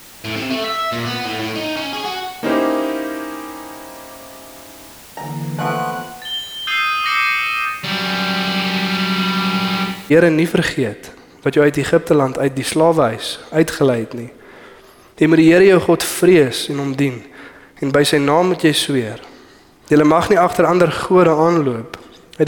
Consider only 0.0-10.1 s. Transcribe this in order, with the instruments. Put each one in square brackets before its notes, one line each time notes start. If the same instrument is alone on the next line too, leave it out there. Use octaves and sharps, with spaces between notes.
[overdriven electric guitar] A2
C3
A3
E5
A#2
B3
A2
A2
D#4
C#4
G#4
F#4
[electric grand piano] A#3 C#4 D#4 E4 G4 C5
[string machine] D3 E3 A#3 [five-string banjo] A#5
[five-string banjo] F3 A3 [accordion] B3 F#6
[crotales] A6 G7
D#6 E6 G6 A6 C7 D#7
D6 E6 A#6 C#7 D#7
[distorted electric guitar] F#2 G3